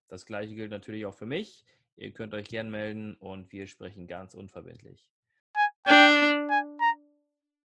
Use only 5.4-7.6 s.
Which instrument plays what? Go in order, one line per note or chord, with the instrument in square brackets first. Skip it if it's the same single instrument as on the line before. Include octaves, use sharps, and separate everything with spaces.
[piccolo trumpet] G#5
[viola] D4 [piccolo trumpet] G5
[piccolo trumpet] G#5
A#5